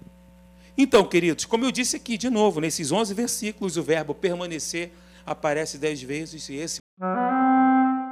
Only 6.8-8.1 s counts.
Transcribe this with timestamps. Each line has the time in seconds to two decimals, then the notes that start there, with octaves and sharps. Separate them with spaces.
7.00 F#3
7.16 B3
7.30 C4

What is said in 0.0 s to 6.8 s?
Então, queridos, como eu disse aqui de novo, nesses 11 versículos, o verbo permanecer aparece dez vezes, e esse